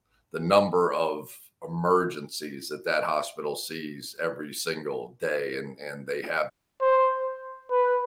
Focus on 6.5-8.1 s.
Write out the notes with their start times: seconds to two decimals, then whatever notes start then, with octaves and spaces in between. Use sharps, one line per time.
6.81 C5
7.71 B4